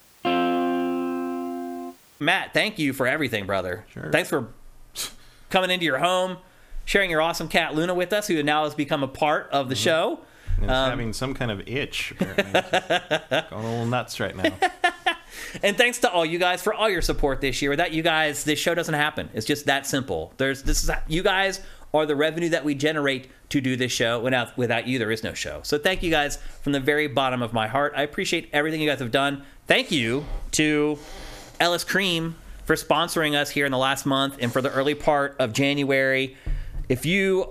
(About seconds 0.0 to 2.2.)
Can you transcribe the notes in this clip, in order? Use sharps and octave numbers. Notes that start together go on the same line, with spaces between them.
C4 F4